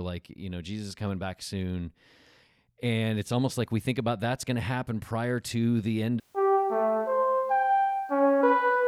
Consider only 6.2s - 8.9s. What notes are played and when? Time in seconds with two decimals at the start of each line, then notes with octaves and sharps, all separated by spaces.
6.36 G4
6.70 A3
7.07 C5
7.50 G5
8.11 C#4
8.43 B4